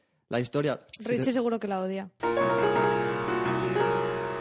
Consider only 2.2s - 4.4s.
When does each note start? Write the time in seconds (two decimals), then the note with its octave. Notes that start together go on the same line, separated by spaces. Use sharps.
2.23 A#2 A#4
2.37 C#5
2.40 C2
2.49 A#4
2.58 C2 G#4
2.75 C2 A#4
2.83 G#4
2.92 A#2 A#4
3.10 A#2
3.28 A#2 F#4
3.45 C2
3.62 F#3
3.75 G#4
3.80 F#3 A#4